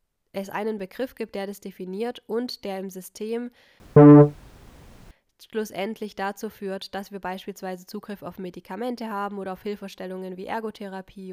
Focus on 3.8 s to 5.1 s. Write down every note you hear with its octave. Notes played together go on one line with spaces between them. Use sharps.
D3